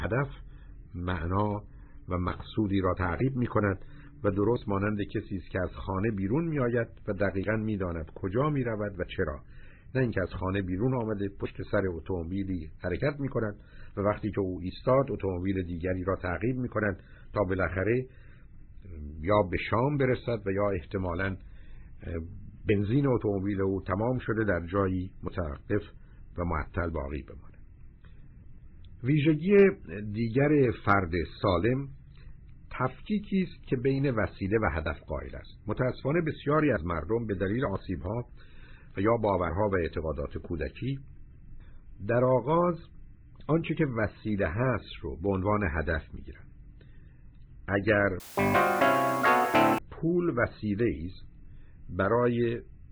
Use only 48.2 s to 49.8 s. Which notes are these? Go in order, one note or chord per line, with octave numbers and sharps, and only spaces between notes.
G1 G3
G3 F4 F#4 C5 D#5
C3 C#4 E4 C#5 F5
B3 F#4 A4 C#5 D#5 F5
A2 D3 A3 C4 E4 A4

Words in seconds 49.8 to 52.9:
پول وسیله است برای